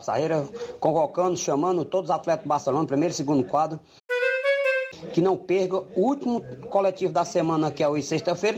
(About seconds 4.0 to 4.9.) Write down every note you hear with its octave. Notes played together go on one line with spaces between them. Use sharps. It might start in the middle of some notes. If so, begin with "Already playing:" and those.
B4
C5
C#5
C5